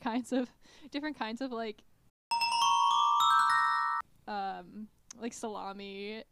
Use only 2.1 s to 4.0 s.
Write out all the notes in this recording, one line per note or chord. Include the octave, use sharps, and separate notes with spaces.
A#5
A#5
B5
C#6
D6
E6
G6
F#6
A#6